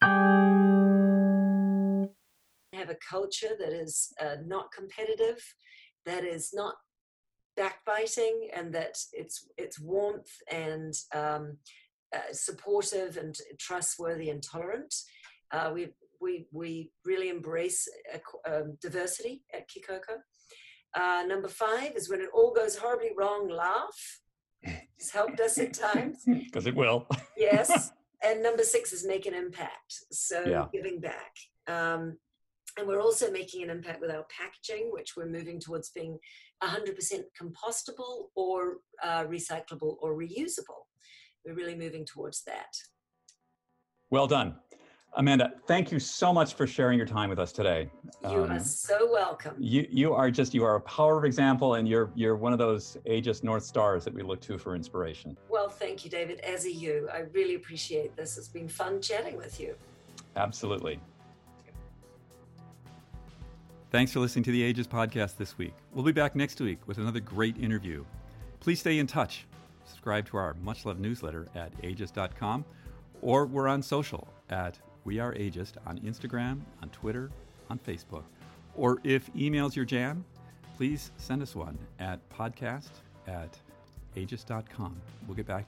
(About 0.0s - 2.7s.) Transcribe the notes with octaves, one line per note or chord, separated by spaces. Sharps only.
G3 G#4 G5 D6 G6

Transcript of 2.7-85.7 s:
have a culture that is uh, not competitive that is not backbiting and that it's it's warmth and um, uh, supportive and trustworthy and tolerant. Uh, we we we really embrace um, diversity at Kikoko. Uh, number five is when it all goes horribly wrong, laugh. It's helped us at times because it will. yes, and number six is make an impact. So yeah. giving back. Um, and we're also making an impact with our packaging, which we're moving towards being 100% compostable or uh, recyclable or reusable. We're really moving towards that. Well done. Amanda, thank you so much for sharing your time with us today. You um, are so welcome. You you are just you are a power of example, and you're you're one of those ageist north stars that we look to for inspiration. Well, thank you, David. As a you, I really appreciate this. It's been fun chatting with you. Absolutely. Thanks for listening to the Ageist podcast this week. We'll be back next week with another great interview. Please stay in touch. Subscribe to our much loved newsletter at ageist.com or we're on social at We Are Ageist on Instagram, on Twitter, on Facebook. Or if email's your jam, please send us one at podcast at ageist.com. We'll get back